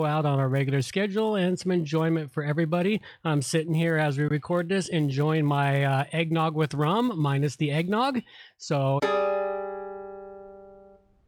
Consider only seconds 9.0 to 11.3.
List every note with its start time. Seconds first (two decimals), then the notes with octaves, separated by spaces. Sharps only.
9.02 G3 G#4